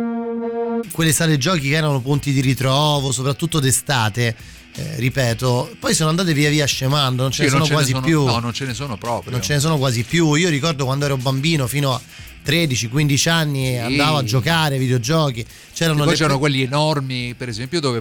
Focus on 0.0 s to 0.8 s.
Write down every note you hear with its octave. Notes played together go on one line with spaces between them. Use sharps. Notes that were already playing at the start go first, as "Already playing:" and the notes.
Already playing: A#3
A#3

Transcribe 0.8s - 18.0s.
quelle sale giochi che erano punti di ritrovo, soprattutto d'estate, eh, ripeto, poi sono andate via via scemando, non ce Sì, ne sono quasi sono- più. No, non ce ne sono proprio. Non ce ne sono quasi più. Io ricordo quando ero bambino fino a 13-15 anni andavo a giocare ai videogiochi. C'erano poi le- c'erano quelli enormi, per esempio, dove